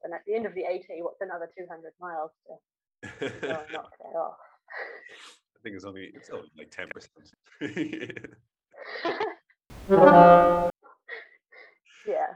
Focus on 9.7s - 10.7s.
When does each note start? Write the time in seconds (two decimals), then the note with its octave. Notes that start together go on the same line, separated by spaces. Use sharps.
9.90 G3
9.95 E3
10.00 F#3
10.05 D4
10.11 F3